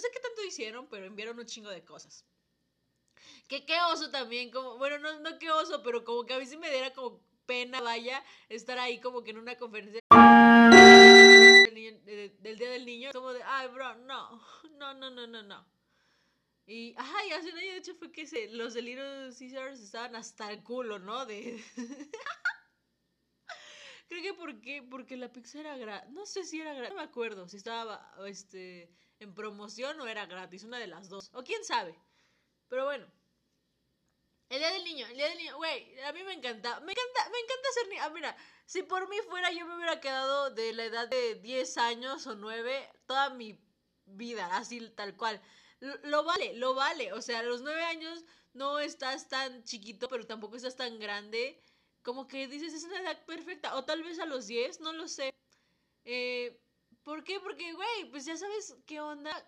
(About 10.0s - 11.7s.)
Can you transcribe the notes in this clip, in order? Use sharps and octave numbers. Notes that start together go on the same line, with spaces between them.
A#3 G#5 D6
F#4 G4 B6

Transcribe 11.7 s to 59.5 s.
del, niño, del Día del Niño, como de, ay, bro, no, no, no, no, no, no. Y, ajá, y hace un año de hecho fue que se, los de Little Caesars estaban hasta el culo, ¿no? De... Creo que porque, porque la pizza era gratis, no sé si era gratis, no me acuerdo si estaba, este, en promoción o era gratis, una de las dos. O quién sabe. Pero bueno. El día del niño, el día del niño, güey, a mí me encanta, me encanta, me encanta ser niño. Ah, mira, si por mí fuera yo me hubiera quedado de la edad de 10 años o 9 toda mi vida, así tal cual. Lo, vale, lo vale. O sea, a los 9 años no estás tan chiquito, pero tampoco estás tan grande. Como que dices, es una edad perfecta. O tal vez a los 10, no lo sé. Eh, ¿Por qué? Porque, güey, pues ya sabes qué onda